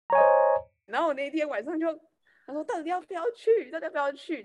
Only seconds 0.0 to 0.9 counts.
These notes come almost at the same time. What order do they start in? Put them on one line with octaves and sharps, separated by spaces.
A#5 C#5 G#5 D#5 C5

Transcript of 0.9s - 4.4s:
然后我那天晚上就他说到底要不要去，到底要不要去？